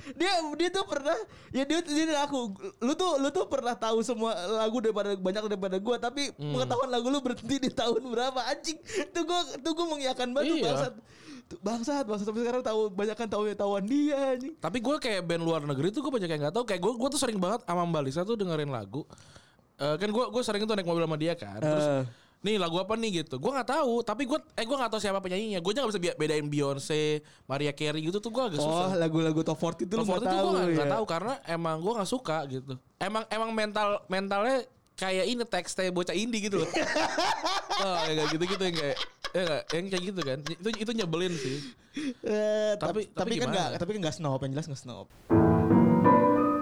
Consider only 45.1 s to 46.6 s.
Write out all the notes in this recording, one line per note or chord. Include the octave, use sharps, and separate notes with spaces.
F#1 E2 A2 E3
A#2 D#3 E3 F#3 A#3 B3
C3 D4 B4 C5 B5
D5 D#6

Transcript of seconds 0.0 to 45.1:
Dia dia tuh pernah ya dia dia aku lu tuh lu tuh pernah tahu semua lagu daripada banyak daripada gue tapi Hmm. pengetahuan lagu lu berhenti di tahun berapa anjing. Tuh gue tuh gue mengiyakan banget Iya. bangsat. Bangsat, bangsat sampai sekarang tahu banyakan tahu tahuan dia anjing. tapi gue kayak band luar negeri tuh gue banyak yang nggak tahu kayak gue gue tuh sering banget sama Mbak Lisa tuh dengerin lagu Eh, kan gue gue sering tuh naik mobil sama dia kan terus Eh. nih lagu apa nih gitu gue nggak tahu tapi gue eh gue nggak tahu siapa penyanyinya gue nggak bisa be- bedain Beyonce Maria Carey gitu tuh gue agak Oh, susah lagu-lagu top 40 itu lu Top 40 nggak itu tahu. gue nggak ya. tahu karena emang gue nggak suka gitu emang emang mental mentalnya kayak ini teksnya bocah indie gitu loh oh ya kayak gitu gitu yang kayak ya nggak? yang kayak gitu kan itu itu nyebelin sih Eh, tapi Tapi- kan enggak, tapi kan enggak snob, yang jelas enggak snob.